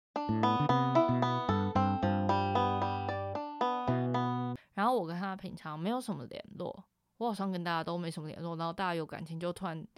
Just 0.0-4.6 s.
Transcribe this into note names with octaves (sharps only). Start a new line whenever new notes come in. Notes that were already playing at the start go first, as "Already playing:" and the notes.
D4
A2
B3
D3
C3 B3
E4
B2
B3
G2 A4
G2 C4
G2 F3
G3
B3
G3
D5
D4
B3
B2 E3
B3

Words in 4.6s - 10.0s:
然后我跟他平常没有什么联络，我好像跟大家都没什么联络，然后大家有感情就突然。